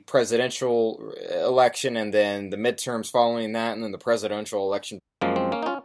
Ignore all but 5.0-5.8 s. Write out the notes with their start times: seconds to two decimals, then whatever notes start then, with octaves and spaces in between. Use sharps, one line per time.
5.21 F#2 F3 G#3 A#3
5.36 C4
5.52 A#3 C#4
5.63 D#4
5.66 C#4 F4